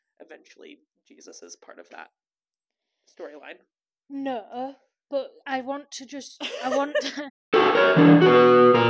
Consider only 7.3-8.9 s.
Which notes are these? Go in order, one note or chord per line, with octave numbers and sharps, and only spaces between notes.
F#4 G4 A4
A#4 C#5
E3 D4
F#4 B4
A#2 A#4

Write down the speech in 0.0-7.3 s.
eventually Jesus is part of that storyline. No, but I want to just, I want,